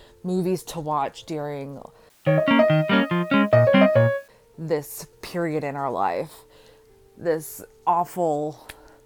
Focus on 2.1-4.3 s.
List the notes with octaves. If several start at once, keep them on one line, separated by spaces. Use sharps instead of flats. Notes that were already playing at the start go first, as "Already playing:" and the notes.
D#3 C#5
D#5
A#3 C#4
D#5
D#3
G3 A#3 C#4
F3
G#3 C#4
A#2 D#5
C#5
G3 C4
D#5
A#2 C#5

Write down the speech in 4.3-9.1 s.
this period in our life, this awful